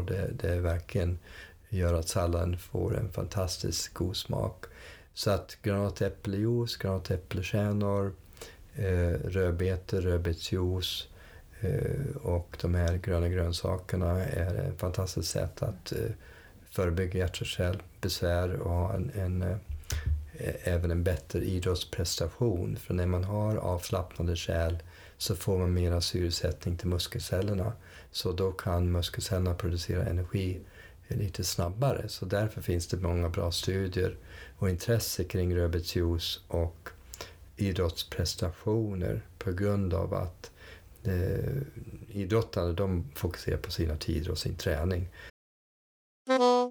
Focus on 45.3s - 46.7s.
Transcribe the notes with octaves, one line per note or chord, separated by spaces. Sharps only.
C4
B3